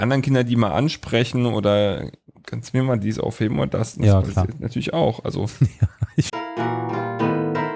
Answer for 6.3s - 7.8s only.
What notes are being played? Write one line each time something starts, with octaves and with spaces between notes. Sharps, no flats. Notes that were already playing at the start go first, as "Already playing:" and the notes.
E4 A#4 F5
A#2 E3 F#4 A#4
G3 F4
A2 D#3 B3
E4 A#4 C5 E5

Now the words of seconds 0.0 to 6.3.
anderen Kinder die mal ansprechen oder kannst du mir mal dies aufheben oder das, das Ja, klar. natürlich auch. Also Ich